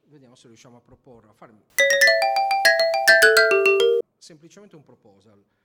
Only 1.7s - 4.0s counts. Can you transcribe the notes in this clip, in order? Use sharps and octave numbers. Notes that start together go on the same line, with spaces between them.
C#5 B6
C#5 A#6
A6 B6
E5
G5
G5
G5
E5 G#6 A#6
E5
G5
E5 G6 A6
A4 F#6 G#6
E5 F6 G6
G4
G4
A#4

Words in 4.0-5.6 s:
semplicemente un proposal,